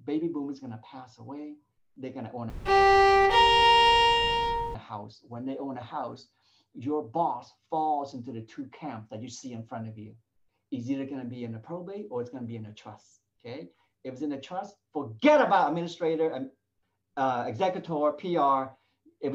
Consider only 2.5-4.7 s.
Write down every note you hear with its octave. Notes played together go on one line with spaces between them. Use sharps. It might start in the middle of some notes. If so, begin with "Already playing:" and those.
G4
A#4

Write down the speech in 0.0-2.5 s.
Baby boomers gonna pass away. They're gonna own